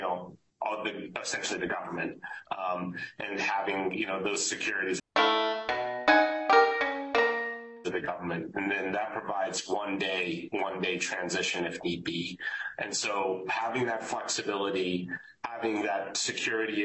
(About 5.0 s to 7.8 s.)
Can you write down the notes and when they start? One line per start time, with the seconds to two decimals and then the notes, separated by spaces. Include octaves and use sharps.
5.16 A3 E4 F5
5.69 B2
6.08 D#4 F#5 G#5
6.50 G4 A#4
6.81 C#4
7.15 A#3 A#5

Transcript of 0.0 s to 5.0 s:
know all the essentially the government um, and having you know those securities